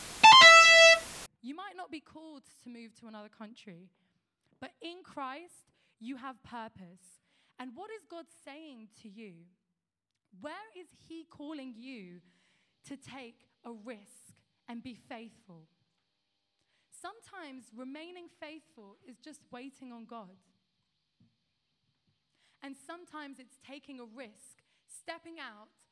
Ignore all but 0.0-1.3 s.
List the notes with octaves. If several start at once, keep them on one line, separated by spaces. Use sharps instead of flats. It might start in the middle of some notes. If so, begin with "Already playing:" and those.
A5
C6
E5